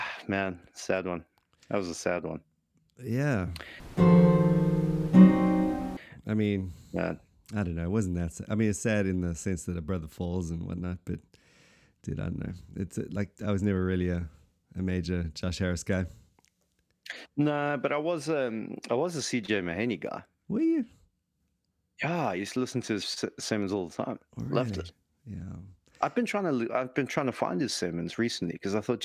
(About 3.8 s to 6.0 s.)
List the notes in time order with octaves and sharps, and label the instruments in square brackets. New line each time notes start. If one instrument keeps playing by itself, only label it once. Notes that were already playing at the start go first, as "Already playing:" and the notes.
[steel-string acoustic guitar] D#3 F3 D#4 F#4 A4 C5
F#3 C4 D#4 F#4 C5 D5